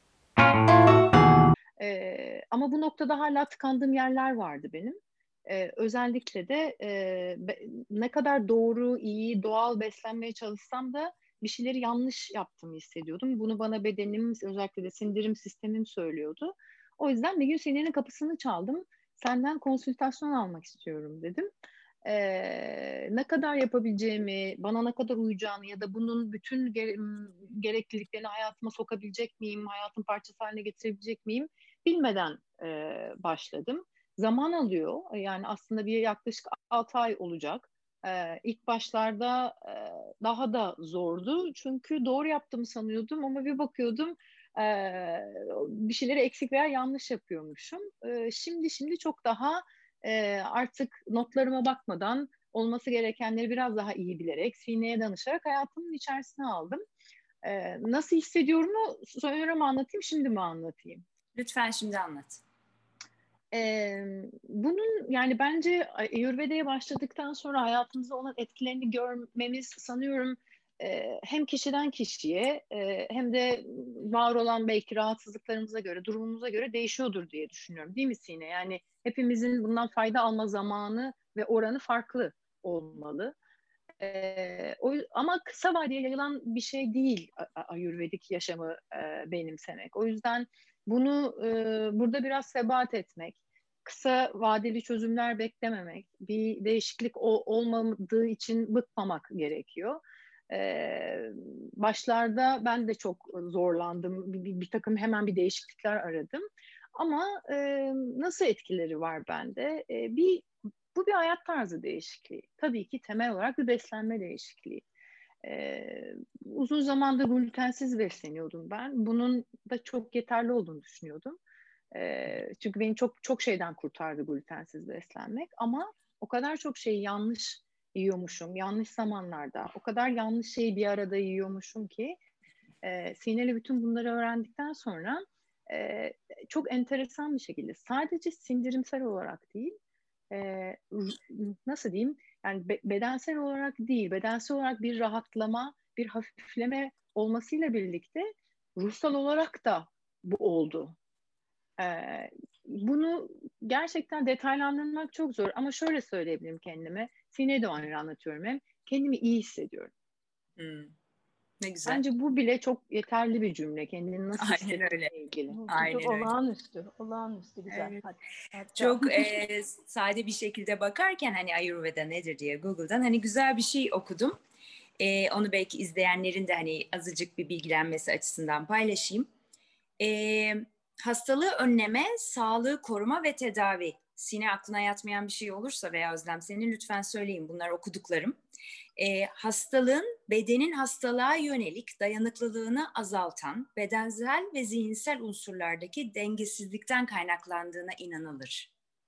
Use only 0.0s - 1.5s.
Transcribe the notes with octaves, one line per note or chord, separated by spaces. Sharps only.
A#2 C#4 F4
A2
E4 F4
F#4 E5 C#6
D#2 B2 E3 G#4 F#5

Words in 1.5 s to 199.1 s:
E, ama bu noktada hala tıkandığım yerler vardı benim. E, özellikle de e, ne kadar doğru, iyi, doğal beslenmeye çalışsam da bir şeyleri yanlış yaptığımı hissediyordum. Bunu bana bedenim, özellikle de sindirim sistemim söylüyordu. O yüzden bir gün senenin kapısını çaldım. Senden konsültasyon almak istiyorum dedim. e, ne kadar yapabileceğimi, bana ne kadar uyacağını ya da bunun bütün gere- gerekliliklerini hayatıma sokabilecek miyim, hayatın parçası haline getirebilecek miyim bilmeden e, başladım. Zaman alıyor. Yani aslında bir yaklaşık 6 ay olacak. Ee, ilk başlarda e, daha da zordu. Çünkü doğru yaptığımı sanıyordum ama bir bakıyordum e, bir şeyleri eksik veya yanlış yapıyormuşum. E, şimdi şimdi çok daha e, artık notlarıma bakmadan olması gerekenleri biraz daha iyi bilerek, sineye danışarak hayatımın içerisine aldım. E, nasıl hissediyorumu sonra mı anlatayım, şimdi mi anlatayım? Lütfen şimdi anlat. Ee, bunun yani bence Ayurveda'ya başladıktan sonra hayatımızda olan etkilerini görmemiz sanıyorum e, hem kişiden kişiye e, hem de var olan belki rahatsızlıklarımıza göre, durumumuza göre değişiyordur diye düşünüyorum. Değil mi Sine? Yani hepimizin bundan fayda alma zamanı ve oranı farklı olmalı. E, o, ama kısa vadeye yayılan bir şey değil Ayurvedik yaşamı e, benimsemek. O yüzden bunu e, burada biraz sebat etmek, kısa vadeli çözümler beklememek, bir değişiklik o, olmadığı için bıkmamak gerekiyor. Ee, başlarda ben de çok zorlandım. Bir, bir, bir takım hemen bir değişiklikler aradım. Ama e, nasıl etkileri var bende? E, bir bu bir hayat tarzı değişikliği. Tabii ki temel olarak bir beslenme değişikliği. Ee, uzun zamandır glutensiz besleniyordum ben. Bunun da çok yeterli olduğunu düşünüyordum. Ee, çünkü beni çok çok şeyden kurtardı glutensiz beslenmek. Ama o kadar çok şeyi yanlış yiyormuşum, yanlış zamanlarda. O kadar yanlış şeyi bir arada yiyormuşum ki e, Sineli bütün bunları öğrendikten sonra e, çok enteresan bir şekilde sadece sindirimsel olarak değil, e, nasıl diyeyim yani be, bedensel olarak değil bedensel olarak bir rahatlama bir hafifleme olmasıyla birlikte ruhsal olarak da bu oldu. E, bunu gerçekten detaylandırmak çok zor ama şöyle söyleyebilirim kendime. Sine de anlatıyorum hem. Kendimi iyi hissediyorum. Hmm. Ne güzel. Bence bu bile çok yeterli bir cümle. Kendini nasıl Aynen öyle. ilgili. Aynen çok öyle. olağanüstü. Olağanüstü güzel. Evet. Hadi, hadi. Çok e, sade bir şekilde bakarken hani Ayurveda nedir diye Google'dan hani güzel bir şey okudum. E, onu belki izleyenlerin de hani azıcık bir bilgilenmesi açısından paylaşayım. E, hastalığı önleme, sağlığı koruma ve tedavi. Sine aklına yatmayan bir şey olursa veya Özlem senin lütfen söyleyin bunlar okuduklarım e, hastalığın bedenin hastalığa yönelik dayanıklılığını azaltan bedensel ve zihinsel unsurlardaki dengesizlikten kaynaklandığına inanılır.